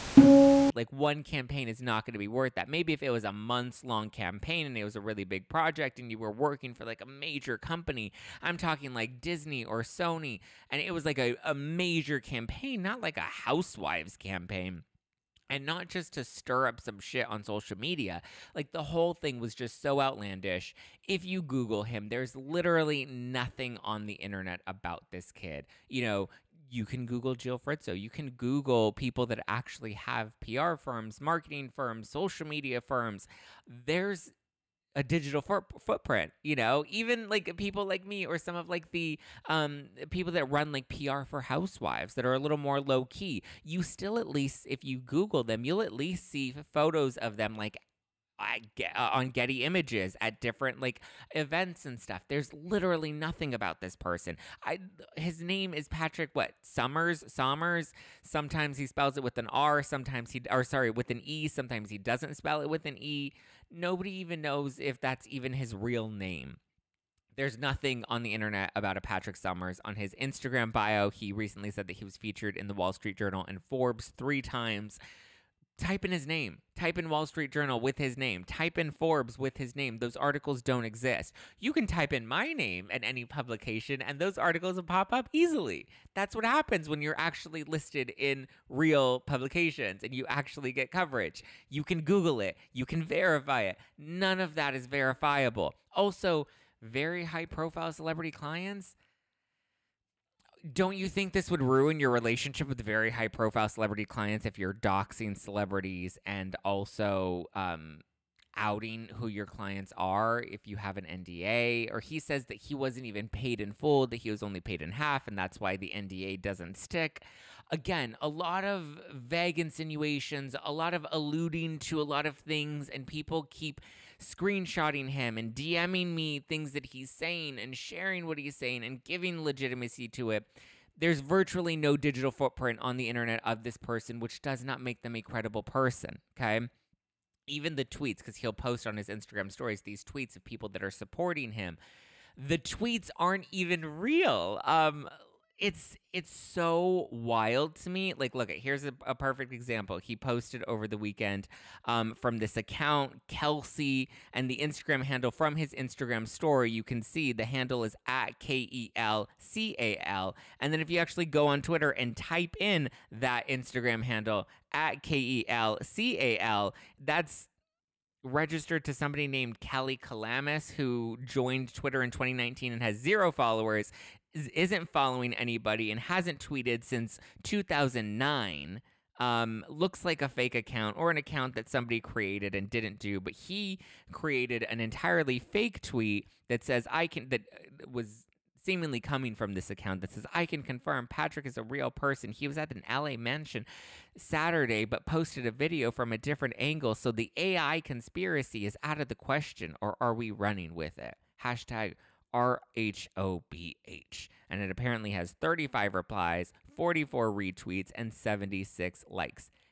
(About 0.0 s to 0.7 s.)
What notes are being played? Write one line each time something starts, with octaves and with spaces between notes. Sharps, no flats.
C#4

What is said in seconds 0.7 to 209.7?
Like one campaign is not going to be worth that. Maybe if it was a months long campaign and it was a really big project and you were working for like a major company, I'm talking like Disney or Sony, and it was like a, a major campaign, not like a housewives campaign and not just to stir up some shit on social media. Like the whole thing was just so outlandish. If you Google him, there's literally nothing on the internet about this kid. You know, you can Google Jill Fritzo. You can Google people that actually have PR firms, marketing firms, social media firms. There's a digital footprint you know even like people like me or some of like the um people that run like pr for housewives that are a little more low key you still at least if you google them you'll at least see photos of them like uh, on Getty Images at different like events and stuff. There's literally nothing about this person. I his name is Patrick what Summers Sommers. Sometimes he spells it with an R. Sometimes he or sorry with an E. Sometimes he doesn't spell it with an E. Nobody even knows if that's even his real name. There's nothing on the internet about a Patrick Summers. On his Instagram bio, he recently said that he was featured in the Wall Street Journal and Forbes three times type in his name. Type in Wall Street Journal with his name. Type in Forbes with his name. Those articles don't exist. You can type in my name at any publication and those articles will pop up easily. That's what happens when you're actually listed in real publications and you actually get coverage. You can Google it, you can verify it. None of that is verifiable. Also, very high profile celebrity clients don't you think this would ruin your relationship with very high profile celebrity clients if you're doxing celebrities and also um, outing who your clients are if you have an NDA, or he says that he wasn't even paid in full, that he was only paid in half, and that's why the NDA doesn't stick. Again, a lot of vague insinuations, a lot of alluding to a lot of things, and people keep screenshotting him and DMing me things that he's saying and sharing what he's saying and giving legitimacy to it there's virtually no digital footprint on the internet of this person, which does not make them a credible person. Okay even the tweets, because he'll post on his Instagram stories these tweets of people that are supporting him. The tweets aren't even real. Um, it's it's so wild to me. Like, look, here's a, a perfect example. He posted over the weekend um, from this account, Kelsey, and the Instagram handle from his Instagram story. You can see the handle is at K E L C A L. And then if you actually go on Twitter and type in that Instagram handle at K E L C A L, that's registered to somebody named Kelly Calamus, who joined Twitter in 2019 and has zero followers, isn't following anybody, and hasn't tweeted since 2009. Um, looks like a fake account or an account that somebody created and didn't do, but he created an entirely fake tweet that says I can that was seemingly coming from this account that says, I can confirm Patrick is a real person. He was at an LA mansion Saturday, but posted a video from a different angle. So the AI conspiracy is out of the question, or are we running with it? Hashtag RHOBH. And it apparently has 35 replies, 44 retweets, and 76 likes.